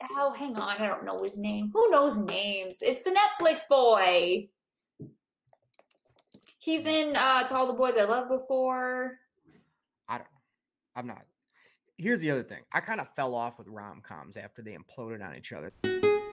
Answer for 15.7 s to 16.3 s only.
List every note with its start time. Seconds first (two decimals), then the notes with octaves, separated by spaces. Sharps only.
15.84 F#4
16.03 G#4